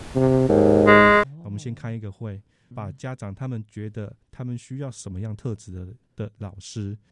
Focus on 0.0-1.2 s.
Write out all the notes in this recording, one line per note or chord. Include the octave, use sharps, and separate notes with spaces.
C3
D#2 G#2
G#3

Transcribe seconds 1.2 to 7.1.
我们先开一个会，把家长他们觉得他们需要什么样特质的的老师。